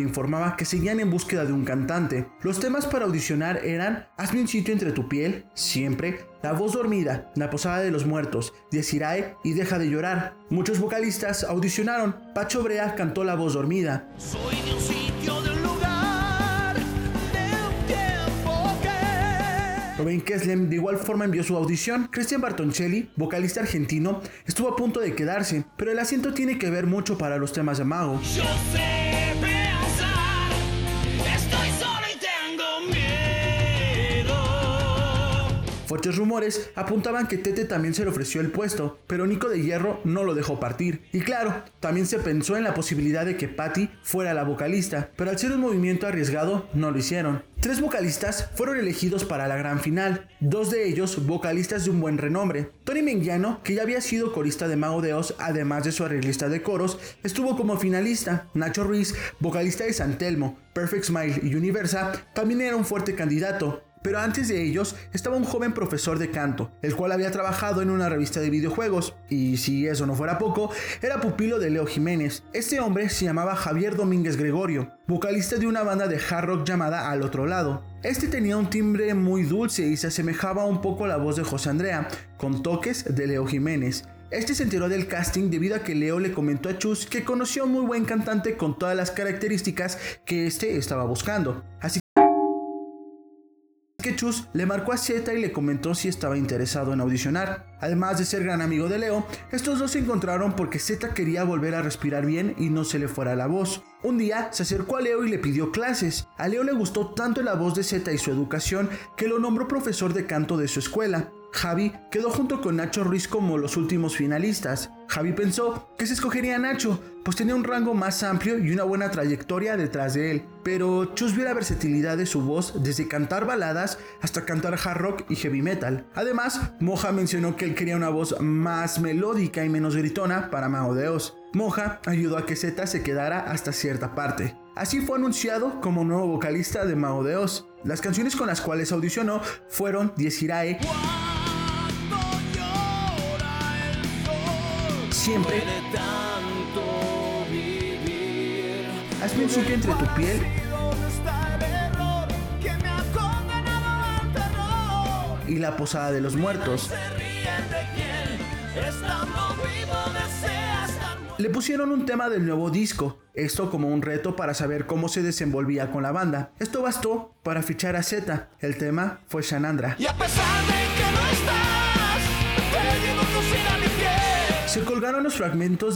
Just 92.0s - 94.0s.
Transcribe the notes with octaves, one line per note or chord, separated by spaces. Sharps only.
D4 D#4 G4 F5 G#5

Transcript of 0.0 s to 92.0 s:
informaba que seguían en búsqueda de un cantante. Los temas para audicionar eran Hazme un sitio entre tu piel, siempre, La voz dormida, La posada de los muertos, Desirae y Deja de llorar. Muchos vocalistas audicionaron. Pacho Brea cantó La voz dormida. Robin Keslem de igual forma envió su audición. Christian Bartoncelli, vocalista argentino, estuvo a punto de quedarse, pero el asiento tiene que ver mucho para los temas de Mago. Fuertes rumores apuntaban que Tete también se le ofreció el puesto, pero Nico de Hierro no lo dejó partir. Y claro, también se pensó en la posibilidad de que Patty fuera la vocalista, pero al ser un movimiento arriesgado, no lo hicieron. Tres vocalistas fueron elegidos para la gran final, dos de ellos vocalistas de un buen renombre. Tony Mengiano, que ya había sido corista de Mago de además de su arreglista de coros, estuvo como finalista. Nacho Ruiz, vocalista de San Telmo, Perfect Smile y Universa, también era un fuerte candidato. Pero antes de ellos estaba un joven profesor de canto, el cual había trabajado en una revista de videojuegos, y si eso no fuera poco, era pupilo de Leo Jiménez. Este hombre se llamaba Javier Domínguez Gregorio, vocalista de una banda de hard rock llamada Al Otro Lado. Este tenía un timbre muy dulce y se asemejaba un poco a la voz de José Andrea, con toques de Leo Jiménez. Este se enteró del casting debido a que Leo le comentó a Chus que conoció a un muy buen cantante con todas las características que este estaba buscando. Así